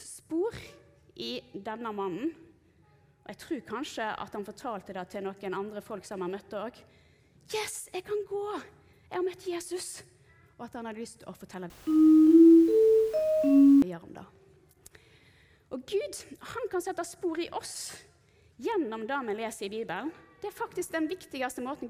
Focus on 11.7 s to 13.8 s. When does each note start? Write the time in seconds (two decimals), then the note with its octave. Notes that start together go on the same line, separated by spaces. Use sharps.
11.87 D#4
12.27 E4
12.68 A4
13.14 D#5
13.44 C#4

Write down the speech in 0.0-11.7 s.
spor i denne mannen. Og jeg tror kanskje at han fortalte det til noen andre folk som han møtte òg. Yes, jeg kan gå! Jeg har møtt Jesus! Og at han hadde lyst til å fortelle